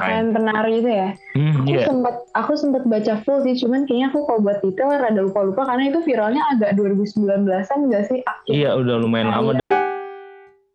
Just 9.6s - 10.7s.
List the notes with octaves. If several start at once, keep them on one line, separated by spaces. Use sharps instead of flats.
G4 F#5 G#5